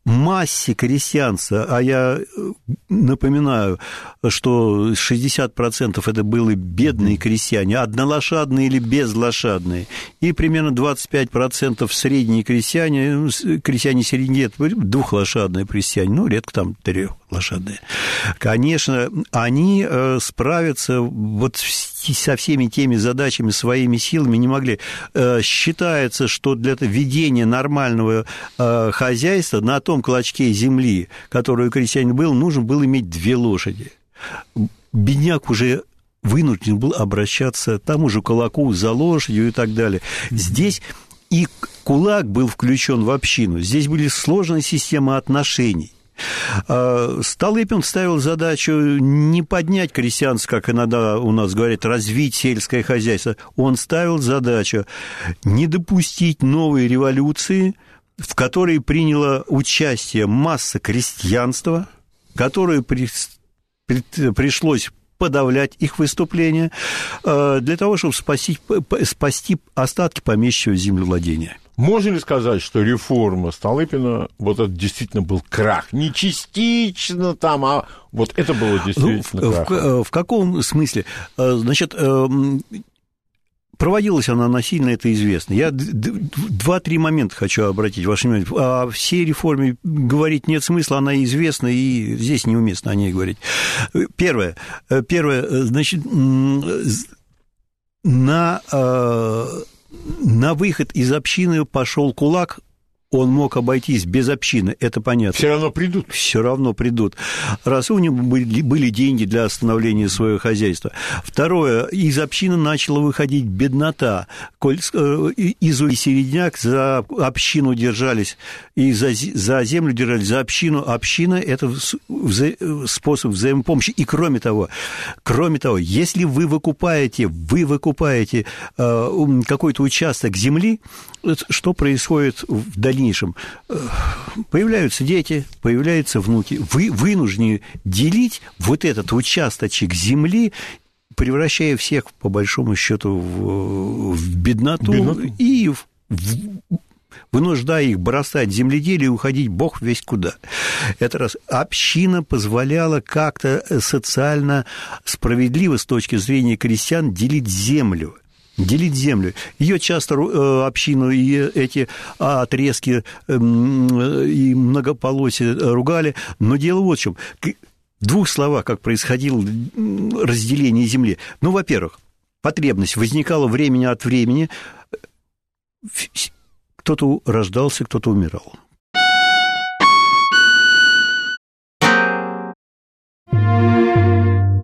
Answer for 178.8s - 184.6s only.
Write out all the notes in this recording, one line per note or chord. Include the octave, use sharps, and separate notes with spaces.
F#5
C#6
F#6
F#3 A#3 C4 G4 G#4 C5
G#2 A#3 F4
G2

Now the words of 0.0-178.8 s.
массе крестьянства, а я э, напоминаю, что 60% это были бедные крестьяне, однолошадные или безлошадные, и примерно 25% средние крестьяне, ну, крестьяне средние, двухлошадные крестьяне, ну, редко там трехлошадные. Конечно, они э, справятся вот со всеми теми задачами своими силами не могли считается, что для ведения нормального э, хозяйства на том клочке земли, который у крестьянина был, нужно было иметь две лошади. Бедняк уже вынужден был обращаться тому же кулаку за лошадью и так далее. Здесь и кулак был включен в общину. Здесь были сложные системы отношений. А, Столыпин ставил задачу не поднять крестьянство, как иногда у нас говорят, развить сельское хозяйство. Он ставил задачу не допустить новой революции, в которой приняло участие масса крестьянства, которую при, при, пришлось подавлять их выступления а, для того, чтобы спасти, спасти остатки помещичьего землевладения. Можно ли сказать, что реформа Столыпина, вот это действительно был крах? Не частично там, а вот это было ну, действительно ну, крах. В, в каком смысле? Э, значит, эм, Проводилась она насильно, это известно. Я два-три момента хочу обратить ваше внимание. О всей реформе говорить нет смысла, она известна, и здесь неуместно о ней говорить. Первое. Э, первое, э, значит, на на выход из общины пошел кулак он мог обойтись без общины, это понятно. Все равно придут. Все равно придут. Раз у него были, были деньги для остановления своего хозяйства. Второе, из общины начала выходить беднота. Э, из середняк за общину держались, и за, за землю держались, за общину. Община– это вза, способ взаимопомощи. И кроме того, кроме того, если вы выкупаете, вы выкупаете э, какой-то участок земли, что происходит в дальнейшем? Э, появляются дети, появляются внуки. Вы вынуждены делить вот этот участочек земли превращая всех, по большому счету, в, в бедноту, бедноту и в, в, вынуждая их бросать земледелие и уходить бог весь куда. Это раз. Община позволяла как-то социально справедливо с точки зрения крестьян делить землю– делить землю. Ее часто э, общину и эти отрезки эм, и многополосие ругали, но дело вот в чем. Двух словах, как происходило разделение земли. Ну, во-первых, потребность возникала времени от времени. Кто-то рождался, кто-то умирал.